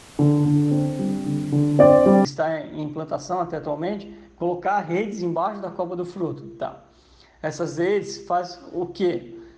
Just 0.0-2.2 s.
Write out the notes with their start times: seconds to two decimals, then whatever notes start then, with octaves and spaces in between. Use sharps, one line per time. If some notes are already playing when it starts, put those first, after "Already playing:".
0.19 D3
0.45 D3
0.71 C4
0.99 G3
1.26 D3
1.52 D3
1.79 C4 D5
2.06 G3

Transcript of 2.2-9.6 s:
está em implantação até atualmente, colocar redes embaixo da copa do fruto, tá? Essas redes faz o quê?